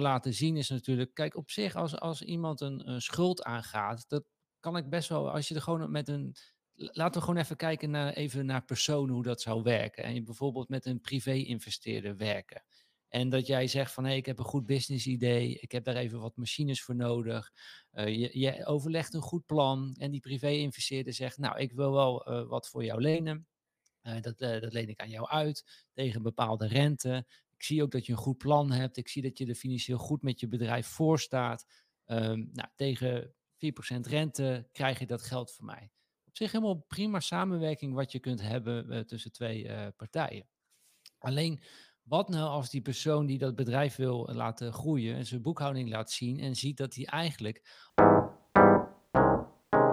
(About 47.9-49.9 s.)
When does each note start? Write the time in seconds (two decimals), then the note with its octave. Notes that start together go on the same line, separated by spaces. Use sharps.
47.98 G#2 E3 G3 B3
48.56 G#2 E3 G3 B3
49.15 C2 C3 D#3 G#3 C#4
49.73 C3 D#3 G#3 C#4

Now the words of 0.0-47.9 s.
laten zien is natuurlijk, kijk op zich als, als iemand een, een schuld aangaat, dat kan ik best wel, als je er gewoon met een, laten we gewoon even kijken naar, even naar personen hoe dat zou werken. En je bijvoorbeeld met een privé-investeerder werken. En dat jij zegt van hé, hey, ik heb een goed business idee, ik heb daar even wat machines voor nodig. Uh, je, je, overlegt een goed plan en die privé-investeerder zegt, nou, ik wil wel uh, wat voor jou lenen. Uh, dat, dat leen ik aan jou uit tegen een bepaalde rente. Ik zie ook dat je een goed plan hebt. Ik zie dat je er financieel goed met je bedrijf voor staat. Um, nou, tegen 4% rente krijg je dat geld van mij. Op zich helemaal prima samenwerking wat je kunt hebben tussen twee partijen. Alleen wat nou als die persoon die dat bedrijf wil laten groeien en zijn boekhouding laat zien en ziet dat hij eigenlijk